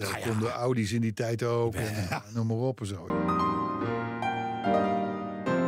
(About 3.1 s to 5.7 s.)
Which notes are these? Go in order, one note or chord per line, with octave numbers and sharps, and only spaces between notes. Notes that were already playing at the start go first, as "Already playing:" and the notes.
Already playing: F2 D#3 G3 A#3 C6
D#6
C6
A#2 A#3
G5
G2 D#3 G3 A#3 F5
D#5
F5
C3 F3 C4 C5